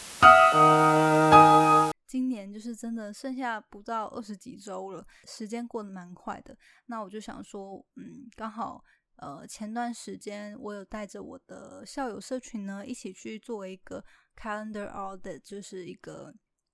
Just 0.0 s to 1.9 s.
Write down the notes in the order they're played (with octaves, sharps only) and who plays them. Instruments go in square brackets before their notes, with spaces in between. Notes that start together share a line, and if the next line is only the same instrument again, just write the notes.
[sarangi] E5 [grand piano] F#5 D#6 F6
[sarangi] D#3
[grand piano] G#5 D#6